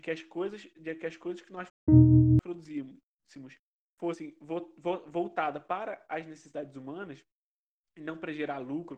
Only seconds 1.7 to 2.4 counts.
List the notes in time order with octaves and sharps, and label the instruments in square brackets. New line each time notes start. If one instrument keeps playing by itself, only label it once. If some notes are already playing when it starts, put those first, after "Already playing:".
[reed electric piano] E2 B2 D#4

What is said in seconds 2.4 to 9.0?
produzimos fossem vo, vo, voltadas para as necessidades humanas, não para gerar lucro,